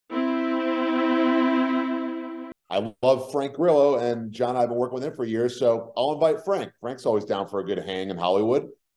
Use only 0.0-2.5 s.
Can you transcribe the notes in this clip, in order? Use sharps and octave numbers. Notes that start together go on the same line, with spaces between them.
C4 E4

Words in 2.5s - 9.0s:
I love Frank Grillo, and John I have been working with him for years, so I'll invite Frank. Frank's always down for a good hang in Hollywood.